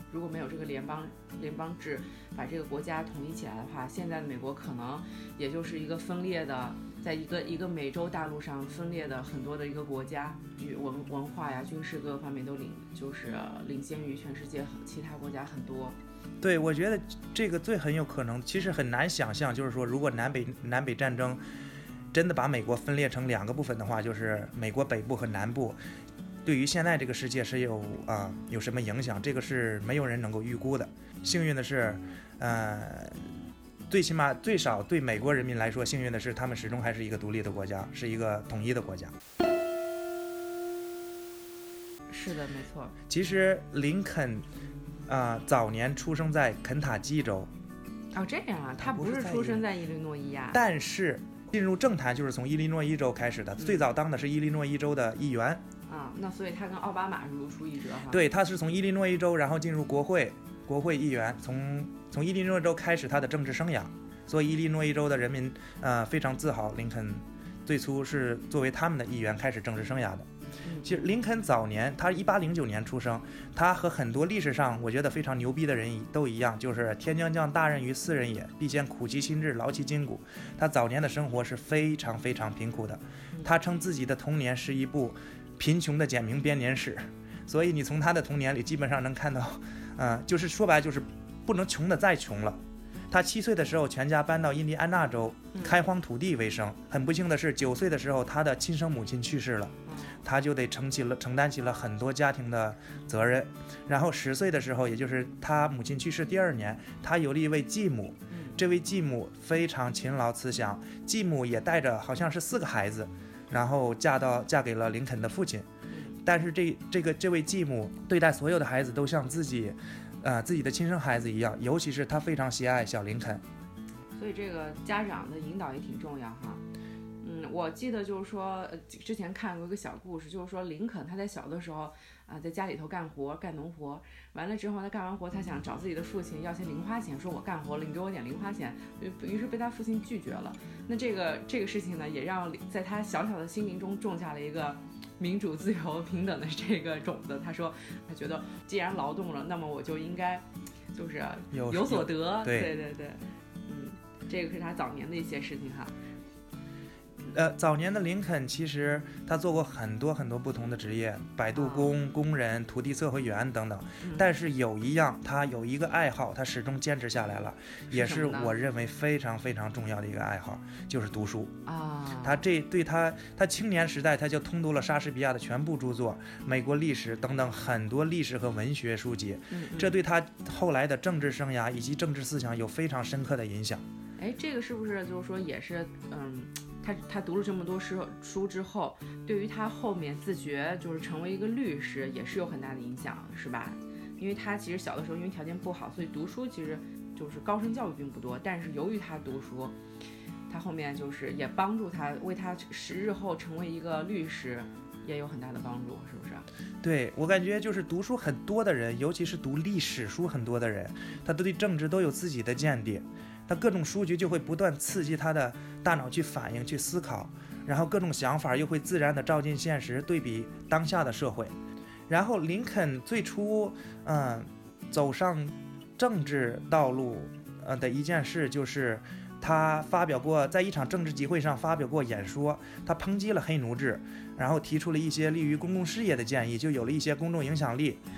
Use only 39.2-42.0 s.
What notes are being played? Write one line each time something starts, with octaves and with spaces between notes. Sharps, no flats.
F4 E5